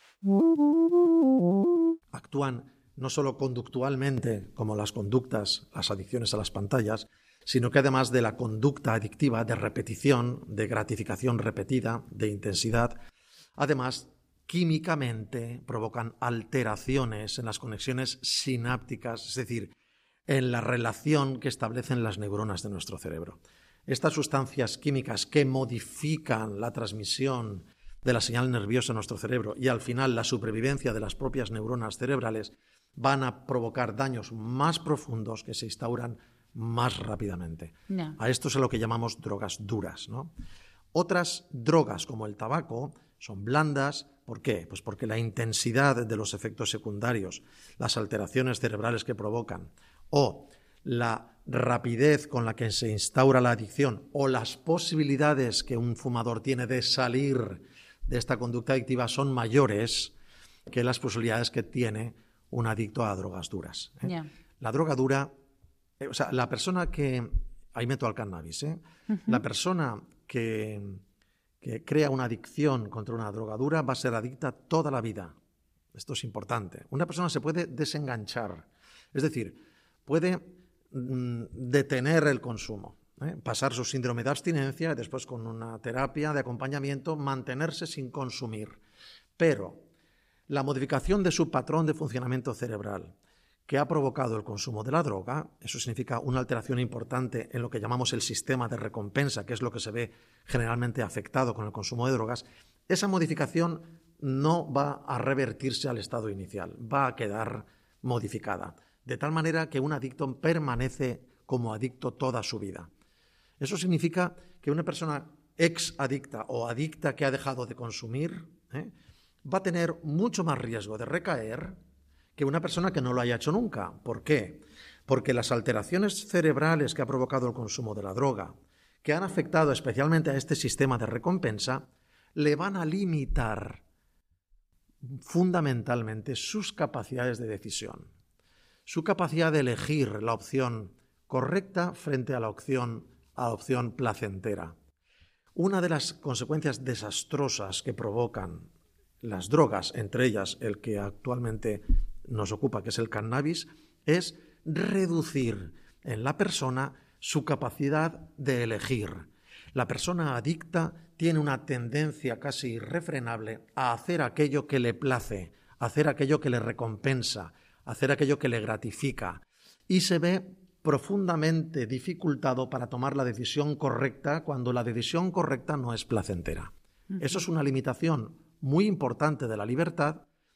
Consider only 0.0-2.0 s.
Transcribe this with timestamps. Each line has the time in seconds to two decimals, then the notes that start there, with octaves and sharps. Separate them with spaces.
0.24 G3
0.40 E4
0.57 D4
0.73 E4
0.90 F4
1.06 E4
1.23 C4
1.39 F3
1.51 G3
1.64 F4
1.77 E4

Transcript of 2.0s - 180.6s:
actúan no solo conductualmente, como las conductas, las adicciones a las pantallas, sino que además de la conducta adictiva de repetición, de gratificación repetida, de intensidad, además químicamente provocan alteraciones en las conexiones sinápticas, es decir, en la relación que establecen las neuronas de nuestro cerebro. Estas sustancias químicas que modifican la transmisión de la señal nerviosa en nuestro cerebro y al final la supervivencia de las propias neuronas cerebrales van a provocar daños más profundos que se instauran más rápidamente. A esto es lo que llamamos drogas duras. Otras drogas, como el tabaco, son blandas. ¿Por qué? Pues porque la intensidad de los efectos secundarios, las alteraciones cerebrales que provocan, o la rapidez con la que se instaura la adicción, o las posibilidades que un fumador tiene de salir de esta conducta adictiva son mayores que las posibilidades que tiene un adicto a drogas duras. ¿eh? La droga dura, eh, o sea, la persona que, ahí meto al cannabis, ¿eh? la persona que, que crea una adicción contra una drogadura va a ser adicta toda la vida. Esto es importante. Una persona se puede desenganchar, es decir, puede mm, detener el consumo, ¿eh? pasar su síndrome de abstinencia y después con una terapia de acompañamiento mantenerse sin consumir. Pero la modificación de su patrón de funcionamiento cerebral, que ha provocado el consumo de la droga, eso significa una alteración importante en lo que llamamos el sistema de recompensa, que es lo que se ve generalmente afectado con el consumo de drogas, esa modificación no va a revertirse al estado inicial, va a quedar modificada, de tal manera que un adicto permanece como adicto toda su vida. Eso significa que una persona ex adicta o adicta que ha dejado de consumir ¿eh? va a tener mucho más riesgo de recaer que una persona que no lo haya hecho nunca. ¿Por qué? Porque las alteraciones cerebrales que ha provocado el consumo de la droga, que han afectado especialmente a este sistema de recompensa, le van a limitar fundamentalmente sus capacidades de decisión, su capacidad de elegir la opción correcta frente a la opción, a la opción placentera. Una de las consecuencias desastrosas que provocan las drogas, entre ellas el que actualmente nos ocupa, que es el cannabis, es reducir en la persona su capacidad de elegir. La persona adicta tiene una tendencia casi irrefrenable a hacer aquello que le place, hacer aquello que le recompensa, hacer aquello que le gratifica, y se ve profundamente dificultado para tomar la decisión correcta cuando la decisión correcta no es placentera. Eso es una limitación muy importante de la libertad